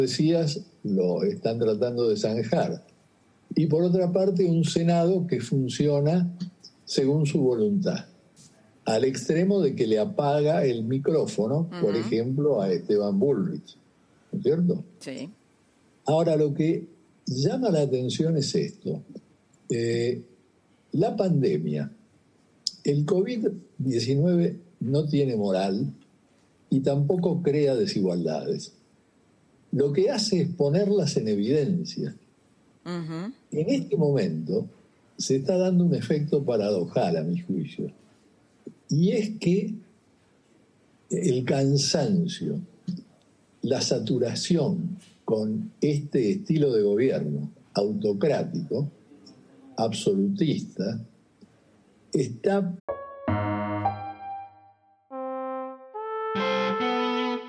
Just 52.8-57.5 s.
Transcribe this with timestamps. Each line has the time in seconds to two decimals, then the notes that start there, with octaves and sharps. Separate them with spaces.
52.89 C#5
53.28 G#2
53.85 G5
55.12 C4
55.96 A4
56.36 G3 C5
56.81 B3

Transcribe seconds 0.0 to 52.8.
decías, lo están tratando de zanjar. Y por otra parte, un Senado que funciona según su voluntad, al extremo de que le apaga el micrófono, por ejemplo, a Esteban Bullrich. ¿No es cierto? Sí. Ahora, lo que llama la atención es esto. Eh, la pandemia, el COVID-19 no tiene moral y tampoco crea desigualdades. Lo que hace es ponerlas en evidencia. En este momento se está dando un efecto paradojal a mi juicio. Y es que el cansancio, la saturación con este estilo de gobierno autocrático, absolutista, está